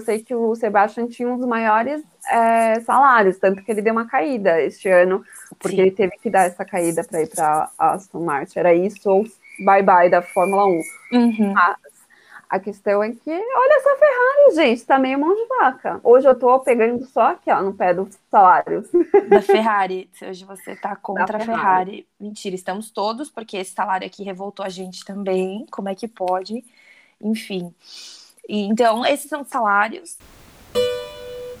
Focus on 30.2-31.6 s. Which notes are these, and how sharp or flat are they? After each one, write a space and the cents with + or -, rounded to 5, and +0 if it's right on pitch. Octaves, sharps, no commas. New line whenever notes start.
B4 +0 D5 +15